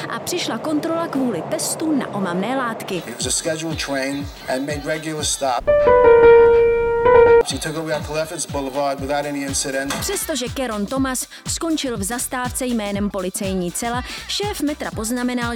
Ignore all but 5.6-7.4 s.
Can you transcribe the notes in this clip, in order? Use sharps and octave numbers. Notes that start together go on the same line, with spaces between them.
D5
B4
A#4
A#4
B4
A#4
A#4